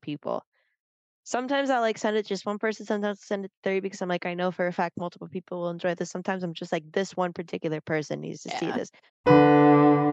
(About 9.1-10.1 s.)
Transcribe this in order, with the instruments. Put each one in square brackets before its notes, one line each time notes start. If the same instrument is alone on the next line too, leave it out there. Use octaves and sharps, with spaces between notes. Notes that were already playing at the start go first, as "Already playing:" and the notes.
[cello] D3 [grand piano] B4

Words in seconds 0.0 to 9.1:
people. Sometimes I like send it to just one person, sometimes I send it to three because I'm like, I know for a fact multiple people will enjoy this. Sometimes I'm just like, this one particular person needs to see this.